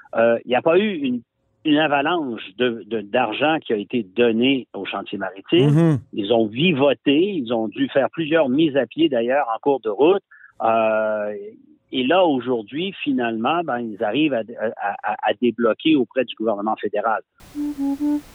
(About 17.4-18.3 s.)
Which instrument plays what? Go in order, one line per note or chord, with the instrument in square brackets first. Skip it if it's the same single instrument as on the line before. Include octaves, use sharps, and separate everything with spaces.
[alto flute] D4
C#4
D4